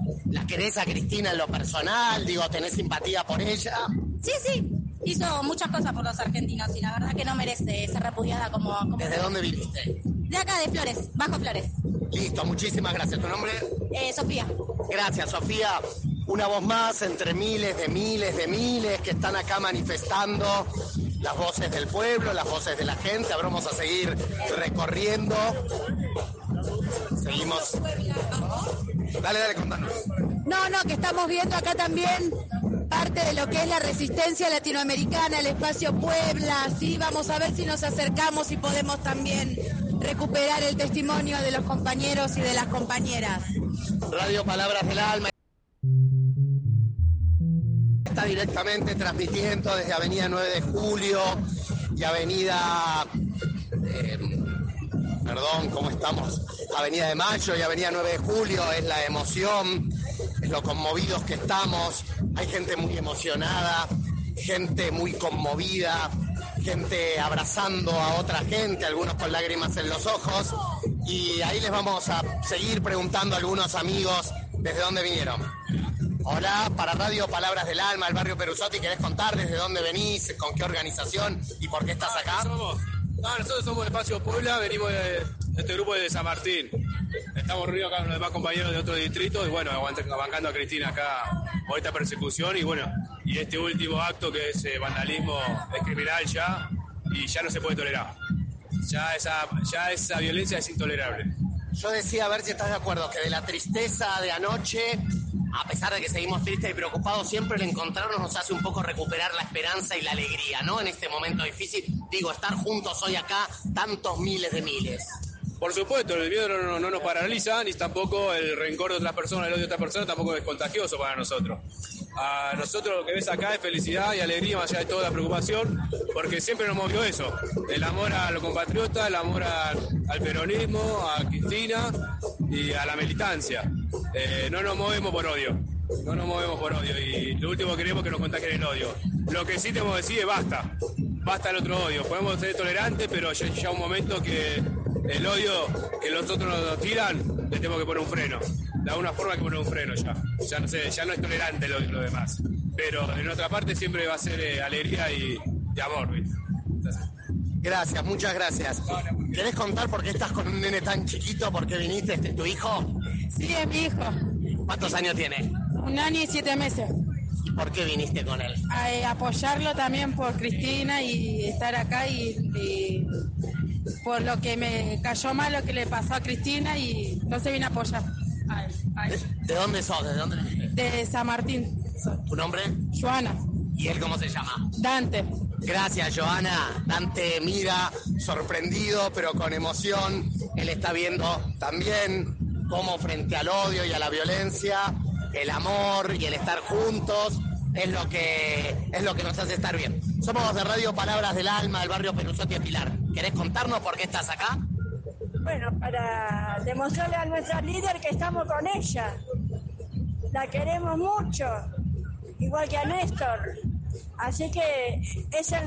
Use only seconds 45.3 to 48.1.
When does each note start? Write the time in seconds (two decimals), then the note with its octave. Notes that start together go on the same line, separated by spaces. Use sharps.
45.83 C3
46.11 C3
46.36 C#3
46.65 A2
46.98 E2
47.20 E2
47.40 E3
47.62 A#2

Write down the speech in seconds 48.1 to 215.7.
está directamente transmitiendo desde Avenida 9 de Julio y Avenida... eh, perdón, ¿cómo estamos? Avenida de Mayo y Avenida 9 de Julio, es la emoción, es lo conmovidos que estamos, hay gente muy emocionada, gente muy conmovida, gente abrazando a otra gente, algunos con lágrimas en los ojos, y ahí les vamos a seguir preguntando a algunos amigos desde dónde vinieron. Hola, para Radio Palabras del Alma, el barrio Perusotti, ¿querés contar desde dónde venís, con qué organización y por qué estás acá? Somos, no, nosotros somos Espacio Puebla, venimos de, este grupo de San Martín. Estamos reunidos acá con los demás compañeros de otros distritos y bueno, aguant- bancando a Cristina acá por esta persecución y bueno, y este último acto que es eh, vandalismo es criminal ya y ya no se puede tolerar. Ya esa, ya esa violencia es intolerable. Yo decía, a ver si estás de acuerdo, que de la tristeza de anoche, a pesar de que seguimos tristes y preocupados, siempre el encontrarnos nos hace un poco recuperar la esperanza y la alegría, ¿no? En este momento difícil, digo, estar juntos hoy acá, tantos miles de miles. Por supuesto, el miedo no, no- no nos paraliza, ni tampoco el rencor de otras personas, el odio de otras personas, tampoco es contagioso para nosotros. A nosotros lo que ves acá es felicidad y alegría, más allá de toda la preocupación, porque siempre nos movió eso, el amor a los compatriotas, el amor al peronismo, a Cristina y a la militancia. Eh, no nos movemos por odio, no nos movemos por odio y lo último que queremos es que nos contagien el odio. Lo que sí tenemos que decir es basta, basta el otro odio. Podemos ser tolerantes, pero ya ya un momento que el odio que los otros nos tiran, le tenemos que poner un freno. De alguna forma hay que poner un freno ya. Ya no, sé, ya no es tolerante lo, lo demás. Pero en otra parte siempre va a ser eh, alegría y, y amor. ¿viste? Entonces, Gracias, muchas gracias. ¿Querés contar por qué estás con un nene tan chiquito? ¿Por qué viniste? ¿Este es tu hijo? Sí, es mi hijo, ¿Cuántos años tiene? un año y siete meses. ¿Y por qué viniste con él? A, eh, apoyarlo también por Cristina y estar acá y, y por lo que me cayó mal lo que le pasó a Cristina y no se vine a apoyar. ¿De dónde sos? ¿De dónde? De San Martín, ¿Tu nombre? Joana, ¿Y él cómo se llama? Dante. Gracias, Joana. Dante mira sorprendido, pero con emoción. Él está viendo también cómo frente al odio y a la violencia, el amor y el estar juntos es lo que es lo que nos hace estar bien. Somos de Radio Palabras del Alma del barrio Perusotti de Pilar. ¿Querés contarnos por qué estás acá? Bueno, para demostrarle a nuestra líder que estamos con ella. La queremos mucho, igual que a Néstor. Así que es el